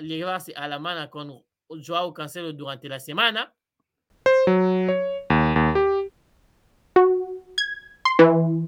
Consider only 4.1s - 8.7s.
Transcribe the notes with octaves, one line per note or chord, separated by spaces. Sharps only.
C5
F#3
C#5
D#2
D#2
G4
F#4
G#6
C6
E3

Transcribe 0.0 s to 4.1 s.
llevarse a la mano con Joao Cancelo durante la semana